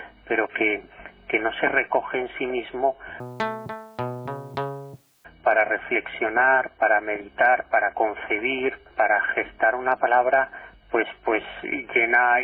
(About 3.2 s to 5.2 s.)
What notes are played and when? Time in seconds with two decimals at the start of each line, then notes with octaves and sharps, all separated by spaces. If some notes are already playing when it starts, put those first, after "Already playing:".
Already playing: B2
3.40 A3
3.69 A3
3.99 B2
4.28 C#3
4.57 C#3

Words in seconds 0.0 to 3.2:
pero que, que no se recoge en sí mismo